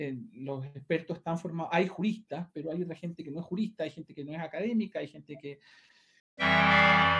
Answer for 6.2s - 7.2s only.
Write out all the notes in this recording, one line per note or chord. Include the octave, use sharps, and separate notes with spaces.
F2 E3 G3 E5 G5
D5 F5